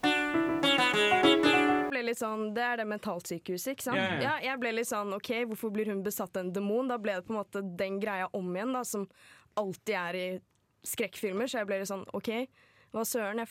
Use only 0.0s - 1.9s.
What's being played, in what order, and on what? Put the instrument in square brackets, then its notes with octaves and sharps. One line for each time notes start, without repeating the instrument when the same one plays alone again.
[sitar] D4 [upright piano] F#4
[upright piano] E4
E4
[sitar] C#4
B3
G#3
[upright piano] F#4
[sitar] C#4 [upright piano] E4
[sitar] D4 [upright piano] G#4
[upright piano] F#4
F#4